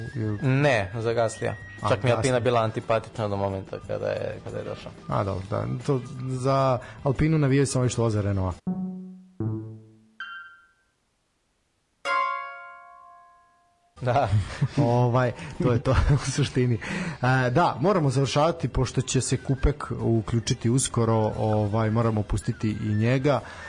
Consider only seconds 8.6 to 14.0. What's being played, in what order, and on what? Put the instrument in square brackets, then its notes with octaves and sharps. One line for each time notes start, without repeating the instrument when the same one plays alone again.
[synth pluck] F#3
A2
F6 G6
[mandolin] C#5 F5 C6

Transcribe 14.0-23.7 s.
da ovaj, to je to u suštini. E, da, moramo završavati pošto će se Kupek uključiti uskoro, ovaj moramo pustiti i njega.